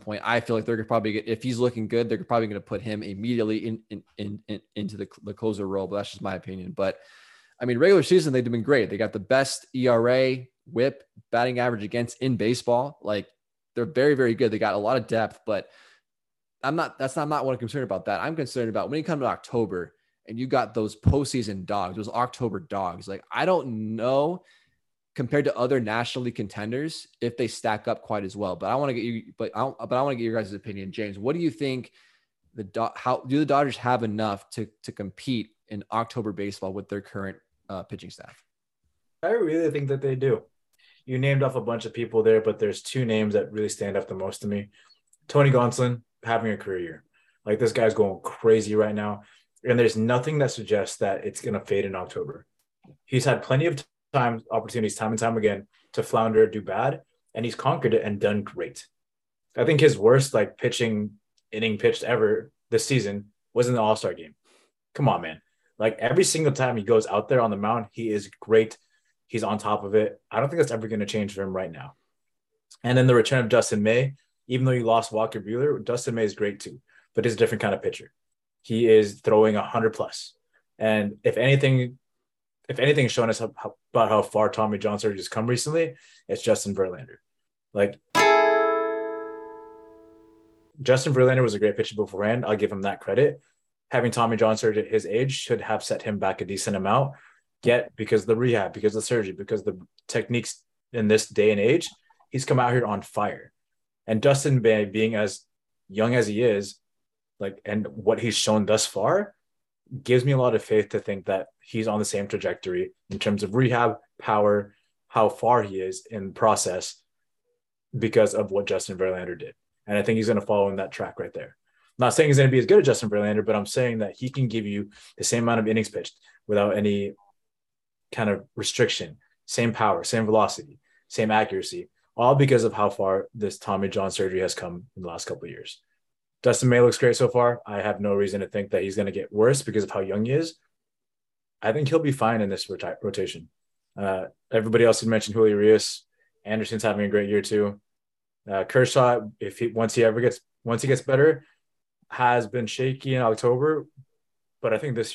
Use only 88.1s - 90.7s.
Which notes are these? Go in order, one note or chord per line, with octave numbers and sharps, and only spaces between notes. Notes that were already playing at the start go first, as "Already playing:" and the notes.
E4 G#4 A4